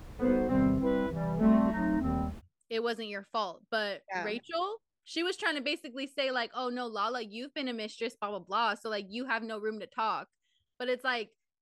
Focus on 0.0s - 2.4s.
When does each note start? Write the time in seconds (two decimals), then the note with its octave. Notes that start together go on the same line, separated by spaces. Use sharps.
0.18 G3 B3 D#4 F#4 A4 C5
0.49 E2 C3 D#3 G3 C4
0.80 G3 C4 E4 B4
1.09 C3 E3 G3
1.40 G3 A3 C4 F#4
1.70 F#3 A3 C4 D#4
2.00 D#2 D#3 G3 C4